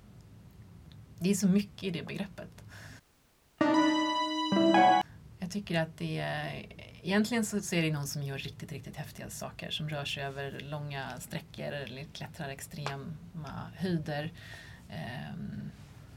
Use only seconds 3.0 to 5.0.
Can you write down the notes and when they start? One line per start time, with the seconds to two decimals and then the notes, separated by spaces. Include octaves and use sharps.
3.61 D4 D#4
3.74 B5
4.52 G3 E4
4.74 C#5 F#5 G#5